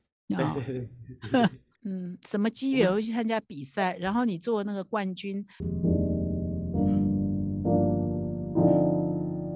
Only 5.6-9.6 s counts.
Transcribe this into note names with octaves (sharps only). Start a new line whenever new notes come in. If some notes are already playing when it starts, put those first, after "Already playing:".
Already playing: F1 D#2 D#3 G#3
F1 D#2 D#3 G#3 D4
G1 G2 F3 A#3 D4
G1 G2 F3 A#3 D4
D3 F3 C4 D#4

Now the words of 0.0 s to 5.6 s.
对嗯，什么机缘会去参加比赛？然后你做那个冠军，